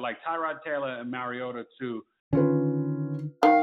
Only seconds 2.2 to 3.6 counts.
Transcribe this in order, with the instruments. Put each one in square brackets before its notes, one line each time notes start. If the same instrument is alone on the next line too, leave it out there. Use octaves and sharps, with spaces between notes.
[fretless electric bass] D3 D#3 [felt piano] C#4 F4 B4
[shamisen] D#3 [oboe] F5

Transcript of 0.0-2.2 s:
like Tyrod Taylor and Mariota too,